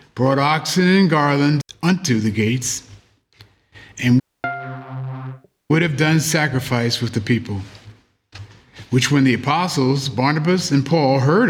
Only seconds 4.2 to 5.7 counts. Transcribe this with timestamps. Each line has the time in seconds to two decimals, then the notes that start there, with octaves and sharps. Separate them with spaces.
4.44 C3 F5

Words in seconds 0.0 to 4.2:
brought oxen and garlands unto the gates, and